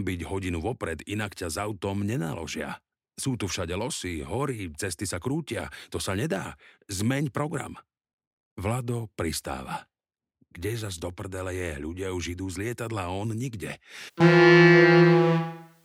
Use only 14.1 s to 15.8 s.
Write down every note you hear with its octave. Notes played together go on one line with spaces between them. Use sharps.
E3 F3